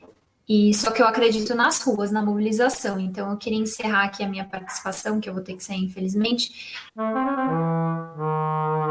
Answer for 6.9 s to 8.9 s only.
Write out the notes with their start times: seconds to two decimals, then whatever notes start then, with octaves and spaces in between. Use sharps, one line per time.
6.98 A3
7.15 C4
7.25 C#4
7.36 C4
7.48 E3
8.15 D#3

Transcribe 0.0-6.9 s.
e só que eu acredito nas ruas, na mobilização. Então eu queria encerrar aqui a minha participação, que eu vou ter que sair, infelizmente,